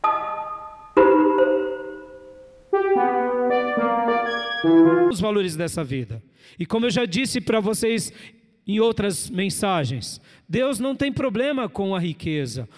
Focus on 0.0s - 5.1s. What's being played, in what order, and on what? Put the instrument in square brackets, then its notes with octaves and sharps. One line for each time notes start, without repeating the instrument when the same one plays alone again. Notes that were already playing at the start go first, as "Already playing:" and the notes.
[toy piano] D#5 A5 D#6
D#4 G4 B4 C5 A#5 B5
C5
[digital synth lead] G4
B3
D5
A#3
D5
G#6
E3
F4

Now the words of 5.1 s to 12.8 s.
os valores dessa vida. E como eu já disse para vocês em outras mensagens, Deus não tem problema com a riqueza.